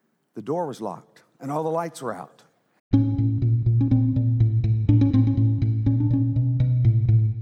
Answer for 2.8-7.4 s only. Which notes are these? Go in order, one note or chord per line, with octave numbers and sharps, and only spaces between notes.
A2 C#4
A2
A#2
A#2
C#4
A#2 C4
A#2
A2
A2
A2 D4
C#4
A2 C4
C#4
A2
A2
A#2 C#4
D4
A#2 C#4
B2
B2
A2
A2